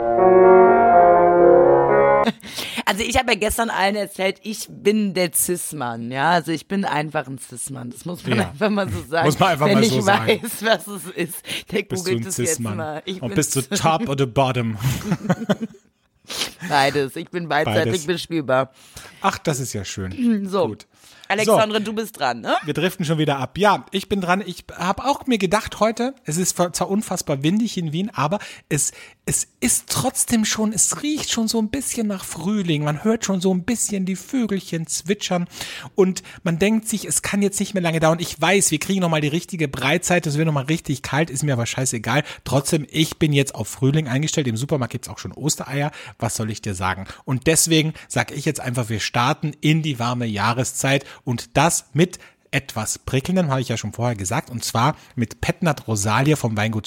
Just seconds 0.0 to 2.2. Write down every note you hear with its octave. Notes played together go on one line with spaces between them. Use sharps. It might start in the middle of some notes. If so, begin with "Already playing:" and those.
Already playing: A#2
F#3
A#3
G#2
F3
F3
C#2
C#3
G#3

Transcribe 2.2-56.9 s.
Also ich habe ja gestern allen erzählt, ich bin der Cis-Mann, ja. Also ich bin einfach ein Cis-Mann. Das muss man Ja. einfach mal so sagen. Muss man einfach Wenn mal ich so sagen. weiß, was es ist, der Bist googelt es jetzt mal. Ich Und bist du top oder bottom? beides. Ich bin beidseitig Beides. bespielbar. Ach, das ist ja schön. So. Gut. Alexandre, du bist dran, ne? Wir driften schon wieder ab. Ja, ich bin dran. Ich habe auch mir gedacht heute, es ist zwar unfassbar windig in Wien, aber es, es ist trotzdem schon, es riecht schon so ein bisschen nach Frühling. Man hört schon so ein bisschen die Vögelchen zwitschern und man denkt sich, es kann jetzt nicht mehr lange dauern. Ich weiß, wir kriegen nochmal die richtige Breitzeit, es wird nochmal richtig kalt, ist mir aber scheißegal. Trotzdem, ich bin jetzt auf Frühling eingestellt. Im Supermarkt gibt's auch schon Ostereier. Was soll ich dir sagen? Und deswegen sage ich jetzt einfach, wir starten in die warme Jahreszeit und das mit etwas prickelndem, habe ich ja schon vorher gesagt, und zwar mit Petnat Rosalia vom Weingut